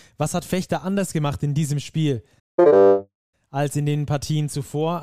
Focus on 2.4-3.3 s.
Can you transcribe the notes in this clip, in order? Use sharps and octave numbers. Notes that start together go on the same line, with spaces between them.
F3
D3
G2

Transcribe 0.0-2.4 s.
Was hat Fechter anders gemacht in diesem Spiel